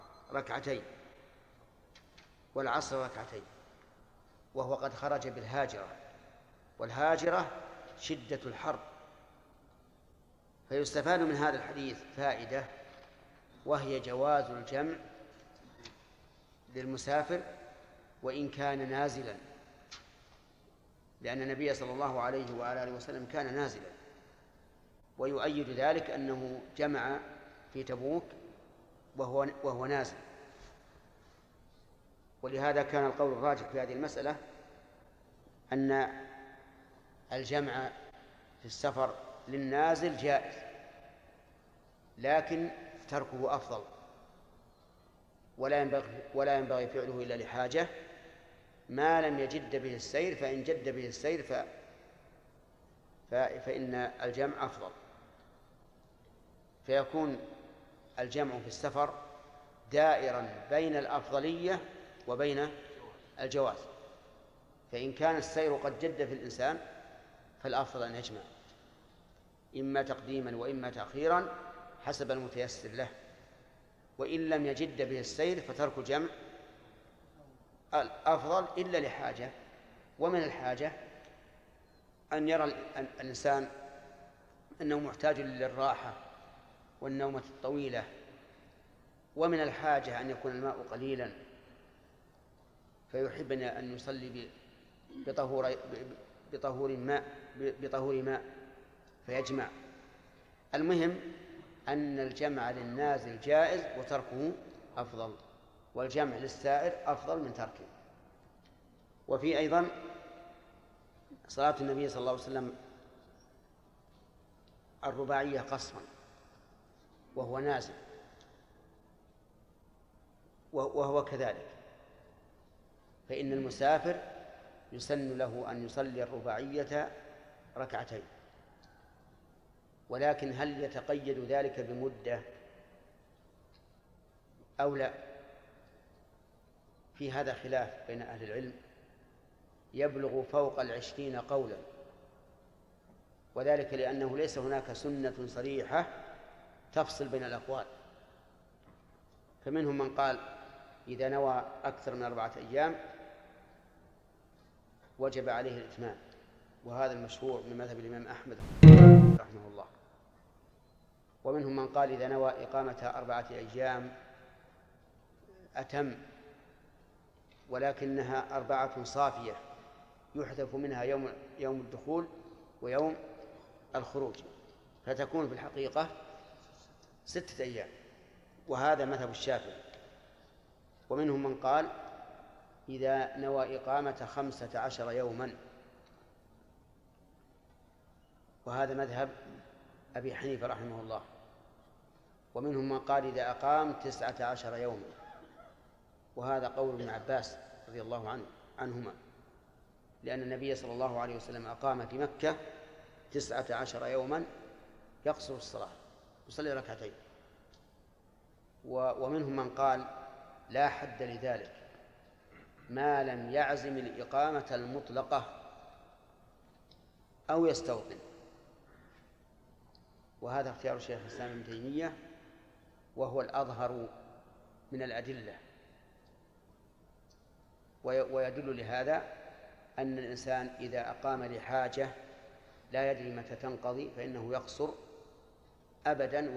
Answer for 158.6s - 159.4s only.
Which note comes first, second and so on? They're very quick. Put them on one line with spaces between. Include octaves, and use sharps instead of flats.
D#3 B2 F#3 F3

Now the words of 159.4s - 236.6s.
رحمه الله. ومنهم من قال إذا نوى إقامة أربعة أيام أتم ولكنها أربعة صافية يحذف منها يوم يوم الدخول ويوم الخروج. فتكون في الحقيقة ستة أيام وهذا مذهب الشافعي. ومنهم من قال إذا نوى إقامة خمسة عشر يوما وهذا مذهب أبي حنيفة رحمه الله. ومنهم من قال إذا أقام تسعة عشر يوما. وهذا قول ابن عباس رضي الله عنه عنهما. لأن النبي صلى الله عليه وسلم أقام في مكة تسعة عشر يوما يقصر الصلاة يصلي ركعتين. ومنهم من قال لا حد لذلك ما لم يعزم الإقامة المطلقة أو يستوطن. وهذا اختيار شيخ الإسلام ابن تيمية وهو الأظهر من الأدلة. ويدل لهذا أن الإنسان إذا أقام لحاجة لا يدري متى تنقضي فإنه يقصر أبدا